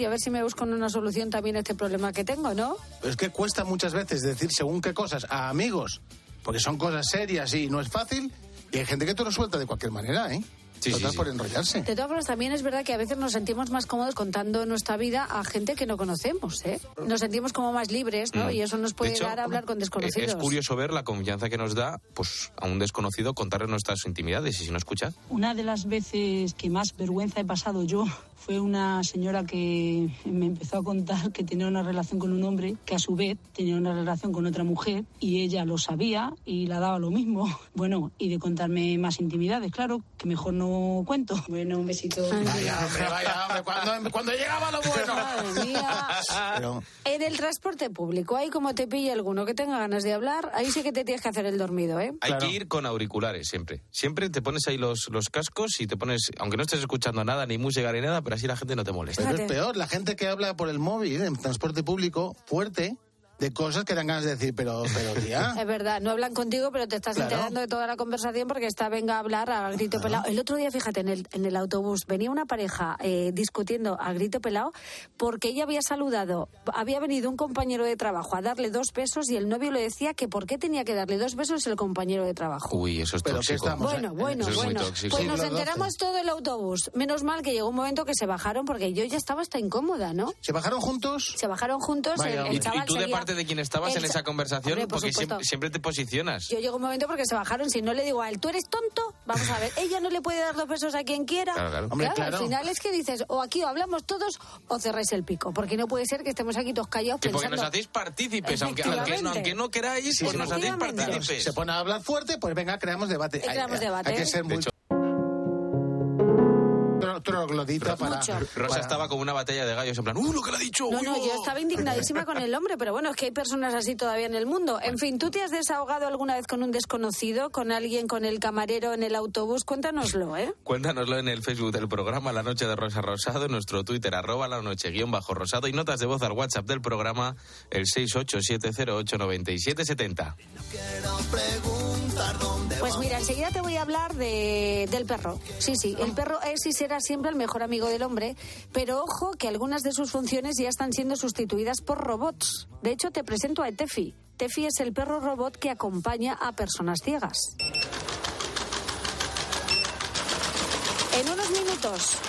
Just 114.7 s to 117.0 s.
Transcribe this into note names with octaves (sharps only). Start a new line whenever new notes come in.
F3 C#4 F4
F3
F3
C#3
C#3
G#3
F3 A3
B3